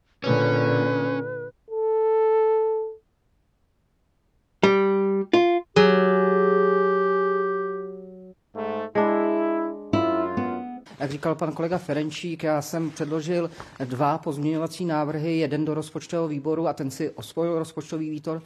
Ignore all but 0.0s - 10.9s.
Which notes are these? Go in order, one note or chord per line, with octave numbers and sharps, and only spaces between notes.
A#2 D3 C#4 B4 C#5
A4
G3
F4
F#3 G4 G#4
G#2 A3
G#3 D4 E4
F#2 E4 F4
B3